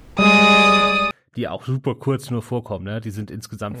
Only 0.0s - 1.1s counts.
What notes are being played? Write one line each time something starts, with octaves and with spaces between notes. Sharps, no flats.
G3 G#3 D5 D#6